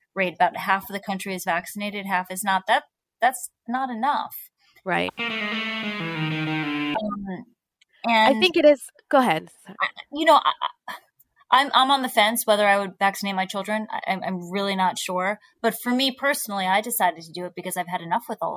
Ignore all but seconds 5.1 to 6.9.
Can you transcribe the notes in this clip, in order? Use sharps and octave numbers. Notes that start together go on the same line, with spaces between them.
A#3
A3
G#3
A3
G#3
E3
D#3
D#3
D#3
D3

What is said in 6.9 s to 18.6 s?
Um, and I think it is. Go ahead. you know, I, I- I'm I'm on the fence whether I would vaccinate my children. I, I'm I'm really not sure. But for me personally, I decided to do it because I've had enough with all